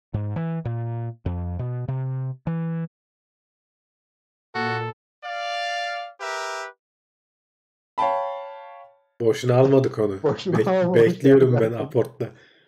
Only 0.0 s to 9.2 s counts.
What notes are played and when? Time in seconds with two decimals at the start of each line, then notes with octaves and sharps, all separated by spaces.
0.14 G#2
0.36 E3
0.65 A#2
1.26 F2
1.59 B2
1.88 C3
2.47 E3
4.55 A#2 F#4 A4
5.24 D5 F5
6.20 G4 A#4 B4 E5
7.98 C#5 F5 G5 A5 B5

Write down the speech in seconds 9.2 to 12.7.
boşuna almadık onu. Boşuna Bek, almadık bekliyorum yani. ben aportta.